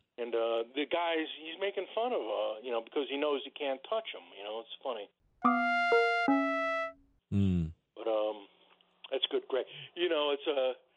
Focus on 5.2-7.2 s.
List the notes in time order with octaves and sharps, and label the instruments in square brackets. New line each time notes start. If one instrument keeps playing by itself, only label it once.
[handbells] B3 D6 D#6 [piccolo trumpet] F5
[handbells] A#4
[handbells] C#4 [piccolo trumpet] E5